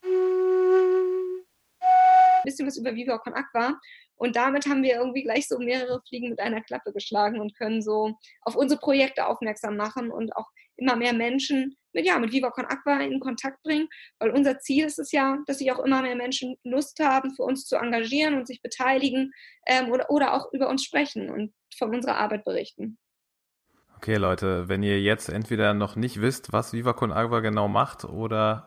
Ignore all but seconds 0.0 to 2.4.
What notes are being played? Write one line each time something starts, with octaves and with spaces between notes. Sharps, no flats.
F#4
F#5